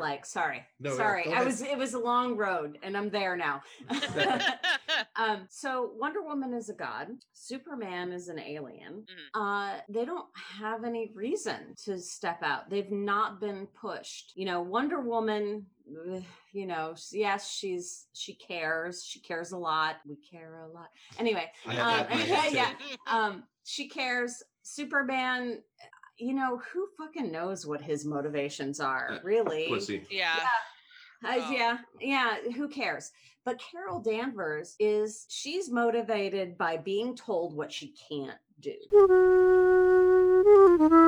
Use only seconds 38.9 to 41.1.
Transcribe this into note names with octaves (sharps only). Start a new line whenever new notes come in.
G#4
G4
F#4
G#4
G4
F4
D#4
E4